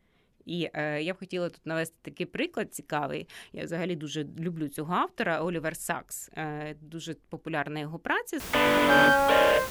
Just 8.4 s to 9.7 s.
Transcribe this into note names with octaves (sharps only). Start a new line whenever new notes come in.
D3 B3 D4 B4
C#4 G6
A#4 C5 D5 D#5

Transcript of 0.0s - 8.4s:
І е, я б хотіла тут навести такий приклад цікавий. Я взагалі дуже люблю цього автора Олівер Сакс. Е, дуже популярна його праця.